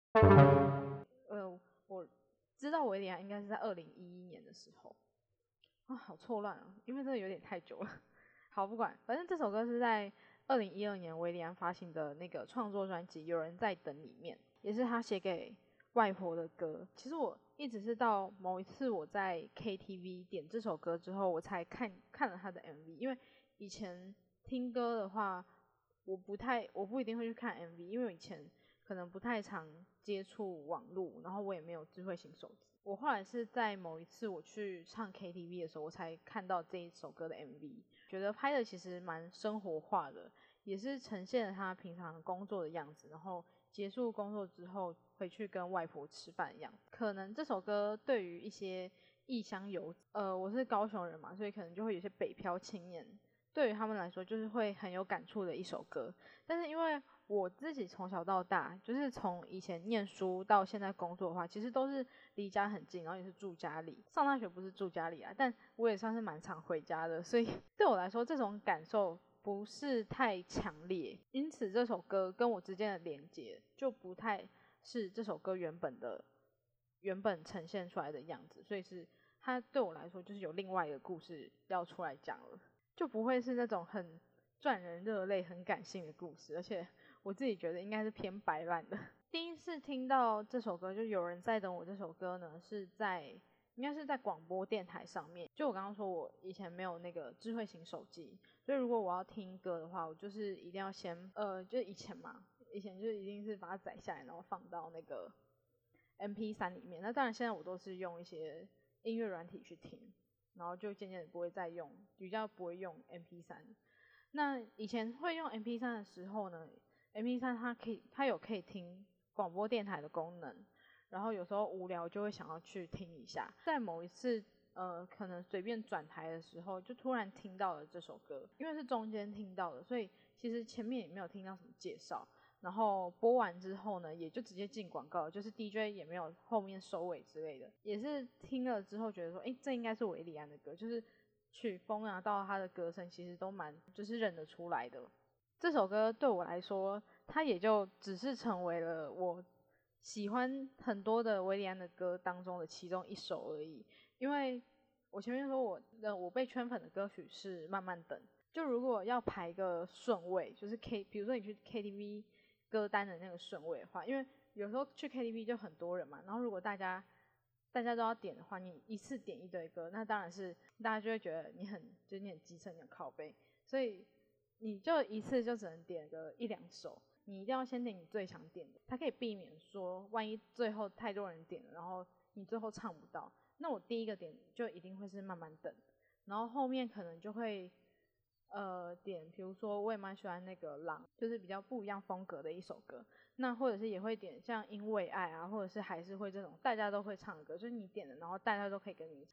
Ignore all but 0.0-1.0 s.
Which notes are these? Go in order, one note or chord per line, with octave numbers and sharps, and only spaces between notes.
A3
G2
G3
C#3